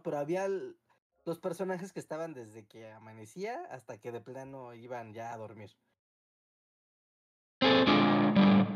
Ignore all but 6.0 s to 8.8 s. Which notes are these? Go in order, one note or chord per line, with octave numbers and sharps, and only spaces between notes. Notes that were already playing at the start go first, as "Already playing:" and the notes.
C4 G#4 A4
G#3 D4 F4
A2 D3 G3